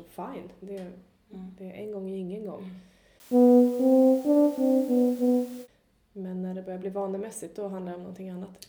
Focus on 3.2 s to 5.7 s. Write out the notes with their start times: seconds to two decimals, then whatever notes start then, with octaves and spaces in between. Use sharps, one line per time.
3.32 B3
3.80 C4
4.26 D4
4.58 C4
4.89 B3
5.20 B3